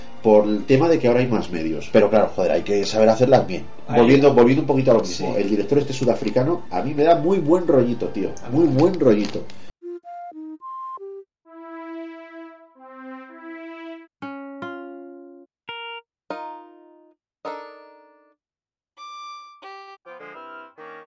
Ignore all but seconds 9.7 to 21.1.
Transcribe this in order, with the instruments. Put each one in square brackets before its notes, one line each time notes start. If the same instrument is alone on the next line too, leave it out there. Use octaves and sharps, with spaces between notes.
[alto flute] F4
F5
D#4
C6
G4
[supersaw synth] E4
C4
E4
[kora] C#4
F4
[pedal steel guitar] A#4
[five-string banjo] D#4 F4 A#4 D#5
D4 D#4 A4 A#4 D#5
[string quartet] D6
G4
[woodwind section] F3 B3 F4 G5 D6
D3 F3 G#3 A#3 C5
G2 C4 E4 F6
D#3 A#3 C#4 D4 A#5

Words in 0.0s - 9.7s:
por el tema de que ahora hay más medios. Pero claro, joder, hay que saber hacerlas bien. Ahí. Volviendo, volviendo un poquito a lo mismo, Sí. el director este sudafricano a mí me da muy buen rollito, tío, muy buen rollito.